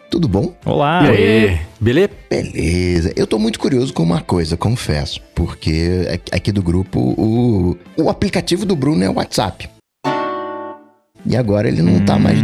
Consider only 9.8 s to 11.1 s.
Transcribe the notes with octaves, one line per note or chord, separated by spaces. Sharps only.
A2 C4 D4 D#4 F#4 A5